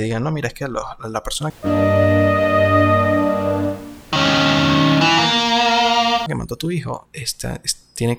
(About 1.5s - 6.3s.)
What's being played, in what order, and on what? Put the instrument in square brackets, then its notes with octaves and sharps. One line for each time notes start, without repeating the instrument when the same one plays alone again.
[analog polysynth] G2 A#3 D4 [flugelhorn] D#5
[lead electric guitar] D#3 C#4
E3
A#3